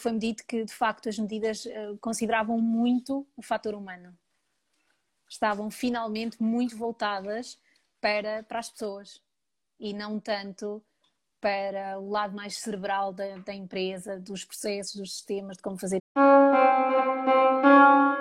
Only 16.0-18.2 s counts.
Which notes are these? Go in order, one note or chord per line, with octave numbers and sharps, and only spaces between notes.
C#4
C4
C4
C4
C#4